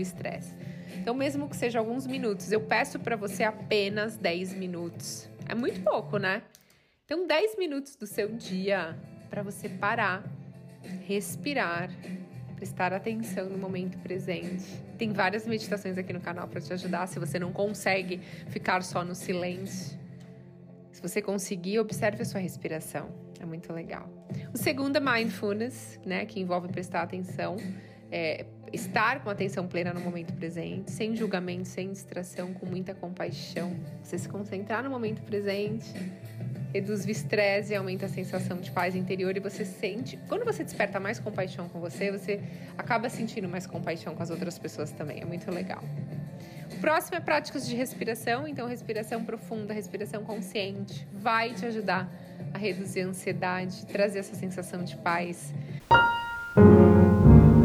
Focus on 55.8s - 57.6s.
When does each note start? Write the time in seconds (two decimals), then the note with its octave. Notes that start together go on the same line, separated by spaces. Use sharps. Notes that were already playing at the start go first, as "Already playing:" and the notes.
55.91 A#5 F6
56.57 F#2 A2 F3 G#3
57.22 G#1 D2 A#3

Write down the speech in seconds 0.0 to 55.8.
o estresse. Então, mesmo que seja alguns minutos, eu peço para você apenas 10 minutos. É muito pouco, né? Então, 10 minutos do seu dia para você parar, respirar prestar atenção no momento presente. Tem várias meditações aqui no canal para te ajudar se você não consegue ficar só no silêncio. Se você conseguir, observe a sua respiração. É muito legal. O segundo é mindfulness, né, que envolve prestar atenção, é, estar com atenção plena no momento presente, sem julgamento, sem distração, com muita compaixão. Você se concentrar no momento presente reduz o estresse e aumenta a sensação de paz interior e você sente, quando você desperta mais compaixão com você, você acaba sentindo mais compaixão com as outras pessoas também. É muito legal. O próximo é práticas de respiração, então respiração profunda, respiração consciente, vai te ajudar a reduzir a ansiedade, trazer essa sensação de paz.